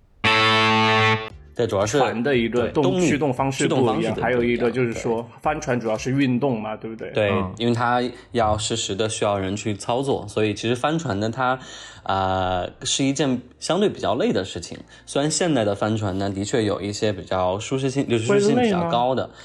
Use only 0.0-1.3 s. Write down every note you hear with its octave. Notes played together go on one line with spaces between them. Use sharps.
A2 A4